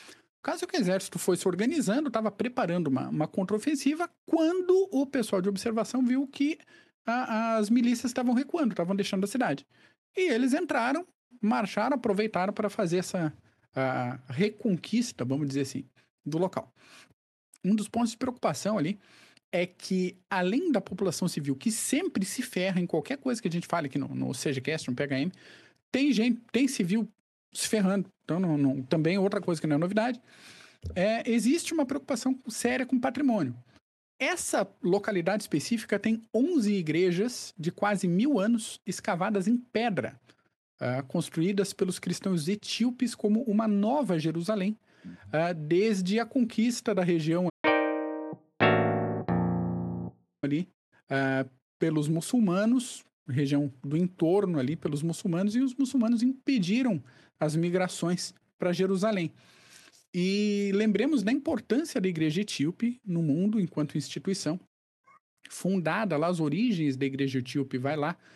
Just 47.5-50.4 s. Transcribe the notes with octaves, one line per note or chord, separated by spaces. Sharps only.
D#4 A#4 C5 D5 G5
A1 A#3 D4 F#4 E5 F5
A#1 F2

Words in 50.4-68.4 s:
ali uh, pelos muçulmanos, região do entorno ali pelos muçulmanos, e os muçulmanos impediram as migrações para Jerusalém. E lembremos da importância da igreja etíope no mundo enquanto instituição. Fundada lá, as origens da igreja etíope, vai lá